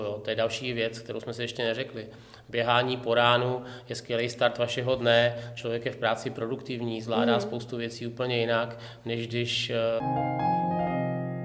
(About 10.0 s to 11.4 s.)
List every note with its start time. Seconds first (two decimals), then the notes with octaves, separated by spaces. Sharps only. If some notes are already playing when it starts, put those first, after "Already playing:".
Already playing: C3 D#3 C4 G#5
10.16 D#3 F5
10.39 F3 G#5
10.63 F3
10.71 D#5
10.79 F5
10.86 C3 D#5